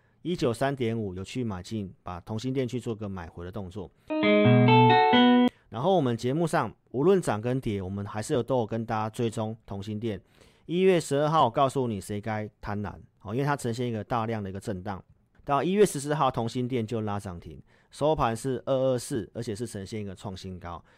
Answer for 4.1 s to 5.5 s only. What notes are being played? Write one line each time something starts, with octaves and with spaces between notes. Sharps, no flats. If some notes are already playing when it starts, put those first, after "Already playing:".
Already playing: D#4
G#3
B2
A4
F#4
B3